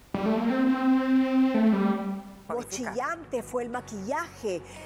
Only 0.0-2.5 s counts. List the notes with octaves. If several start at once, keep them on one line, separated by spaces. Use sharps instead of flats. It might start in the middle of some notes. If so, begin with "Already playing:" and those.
G3
A3
A#3
C4
C4
A3
G3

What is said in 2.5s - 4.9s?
voz chillante, fue el maquillaje,